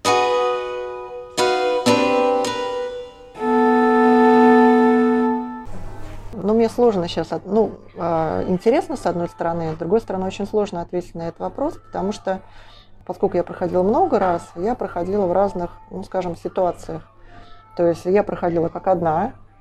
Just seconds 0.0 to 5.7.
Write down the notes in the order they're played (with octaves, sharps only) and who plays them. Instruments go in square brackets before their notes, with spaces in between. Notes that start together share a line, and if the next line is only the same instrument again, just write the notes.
[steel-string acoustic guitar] F#4 G#4 B4 D#5
D#4 F#4 B4 F5
C4 D4 G4 B4
A#4 B4
[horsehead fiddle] B3 A4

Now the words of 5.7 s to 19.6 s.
Ну, мне сложно сейчас, ну, э, интересно с одной стороны, с другой стороны, очень сложно ответить на этот вопрос, потому что, поскольку я проходила много раз, я проходила в разных, ну, скажем, ситуациях. То есть я проходила как одна,